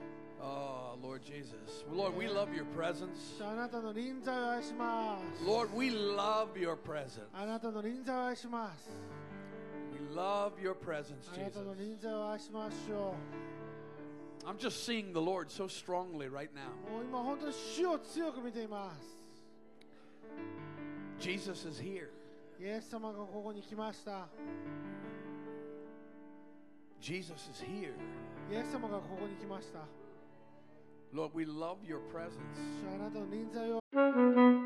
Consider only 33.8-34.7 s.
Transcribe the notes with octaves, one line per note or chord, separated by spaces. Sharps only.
C#4
B3
B3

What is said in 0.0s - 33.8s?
Lord Jesus. Lord, we love your presence. Lord, we love your presence. We love your presence, Jesus. I'm just seeing the Lord so strongly right now. Jesus is here. Jesus is here. イエス様がここに来ました。Lord, we love your presence.